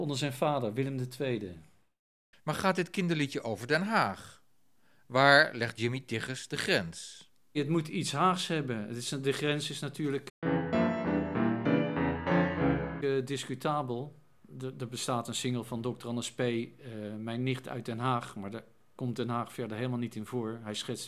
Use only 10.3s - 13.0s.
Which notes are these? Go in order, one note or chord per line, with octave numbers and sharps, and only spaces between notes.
F2 C#3 E3
G2 F3 A#3 E5
E2 E3 G3 D4
A#2 G3 A#3 E4
C#3 E3 A#3 D4 D5
E2 C#3 E3
F2 D3 F3 C#5
C#2 C#3 E3